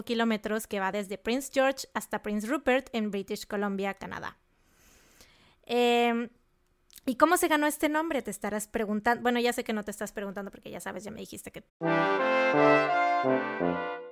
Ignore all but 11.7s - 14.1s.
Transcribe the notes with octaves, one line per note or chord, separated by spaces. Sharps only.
E3 G3 D4 G4
A3 C4 F4 C5
D3 D4 G4 C5 E5
D4 F4 C5 F5
C3 A3 D4 G4 B4
F2 D4 F4 B4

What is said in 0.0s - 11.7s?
kilómetros que va desde Prince George hasta Prince Rupert en British Columbia, Canadá. Em, ¿Y cómo se ganó este nombre? Te estarás preguntando. Bueno, ya sé que no te estás preguntando porque ya sabes, ya me dijiste que